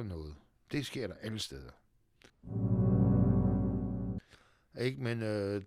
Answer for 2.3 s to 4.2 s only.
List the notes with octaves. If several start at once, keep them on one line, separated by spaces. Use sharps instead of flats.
A1 G2 B2 F#3 G3